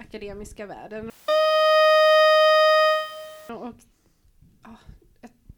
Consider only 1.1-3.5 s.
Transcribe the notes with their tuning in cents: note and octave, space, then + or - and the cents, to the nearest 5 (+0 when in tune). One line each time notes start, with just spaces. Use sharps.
D#5 +0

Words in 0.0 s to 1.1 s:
akademiska världen.